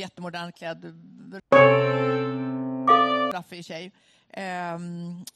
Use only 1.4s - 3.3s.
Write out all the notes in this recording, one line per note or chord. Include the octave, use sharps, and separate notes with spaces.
C3 C4 C#4 A4 C#5
A4 D5 F5 D6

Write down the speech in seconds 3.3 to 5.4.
raffig tjej. Um,